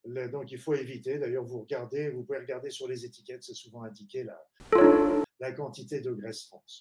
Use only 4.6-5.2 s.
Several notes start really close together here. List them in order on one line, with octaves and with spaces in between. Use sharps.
A4 F4 C#5 D#4 D4